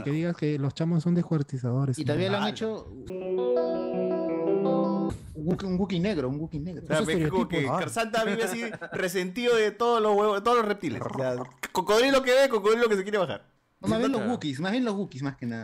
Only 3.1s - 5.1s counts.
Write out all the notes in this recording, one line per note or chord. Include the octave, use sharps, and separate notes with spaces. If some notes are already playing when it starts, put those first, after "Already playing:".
Already playing: F#3
F#3
B3
E4
F#3
F#3
E4
E3
G3
C4
E4